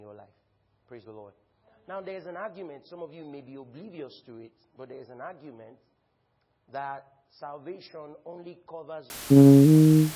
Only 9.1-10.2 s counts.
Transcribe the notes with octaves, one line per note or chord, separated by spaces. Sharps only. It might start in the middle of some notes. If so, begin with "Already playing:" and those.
C#3
D#3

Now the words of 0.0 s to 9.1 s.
your life. Praise the Lord. Now, there's an argument, some of you may be oblivious to it, but there's an argument that salvation only covers